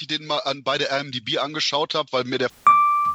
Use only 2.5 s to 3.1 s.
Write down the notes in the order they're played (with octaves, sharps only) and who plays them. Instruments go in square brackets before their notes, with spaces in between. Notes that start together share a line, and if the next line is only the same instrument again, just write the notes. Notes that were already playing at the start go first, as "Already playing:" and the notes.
[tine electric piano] D6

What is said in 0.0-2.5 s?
ich den mal an, bei der IMDb angeschaut habe, weil mir der